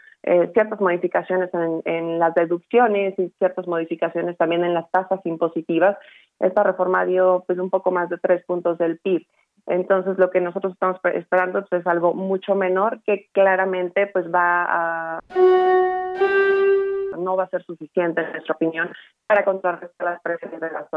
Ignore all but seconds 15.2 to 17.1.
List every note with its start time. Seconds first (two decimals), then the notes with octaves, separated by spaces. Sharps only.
15.33 F#4
16.17 G4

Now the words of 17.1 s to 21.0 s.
a, no va a ser suficiente, en nuestra opinión, para contrarrestar las presiones de gasto.